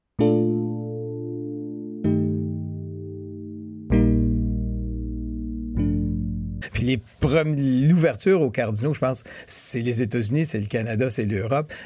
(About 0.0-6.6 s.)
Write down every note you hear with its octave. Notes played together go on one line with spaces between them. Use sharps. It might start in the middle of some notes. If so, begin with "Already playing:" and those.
A#2 A3 D4 F4 A4
G2 D#3 A3 D#4 G4
A#1 A#2 G3 A#3 D#4
A1 G2 F3 A3 D4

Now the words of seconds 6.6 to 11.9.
Puis les l'ouverture aux cardinaux, je pense, c'est les États-Unis, c'est le Canada, c'est l'Europe.